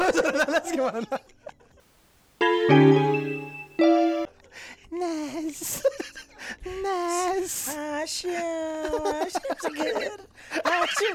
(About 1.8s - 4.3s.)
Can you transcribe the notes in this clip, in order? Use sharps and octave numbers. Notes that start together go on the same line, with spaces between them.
F4 A4 B5 G#6 A#6 G7
D3 C#4 D#4 G4 G#5 B6
G#4 G#5
E7
E4 D5 F5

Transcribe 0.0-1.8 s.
suara nanas gimana.